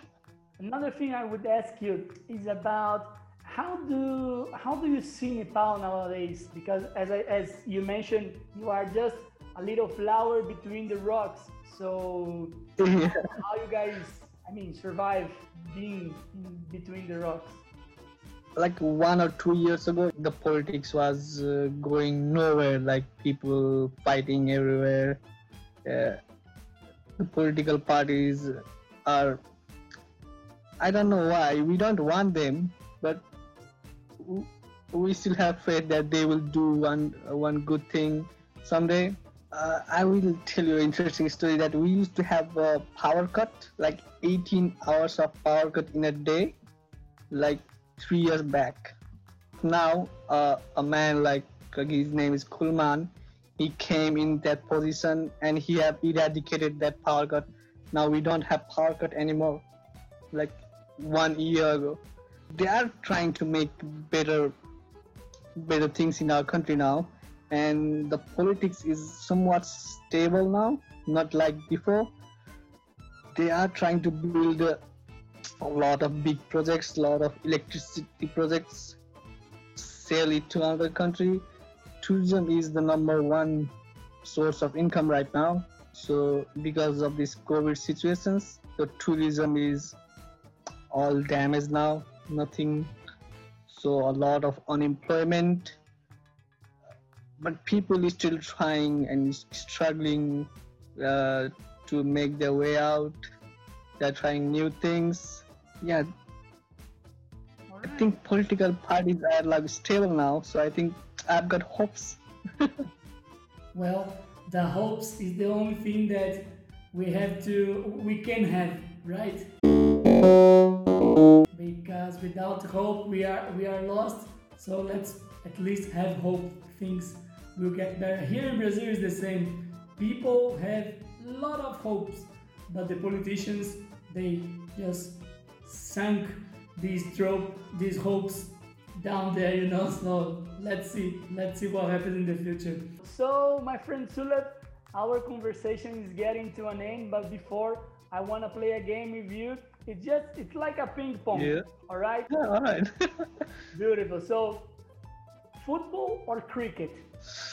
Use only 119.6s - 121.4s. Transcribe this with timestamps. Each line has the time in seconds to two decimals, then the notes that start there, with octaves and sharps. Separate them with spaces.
119.63 D2
120.04 F#1
120.22 F#3
120.86 F#2
121.01 A#1
121.16 D#3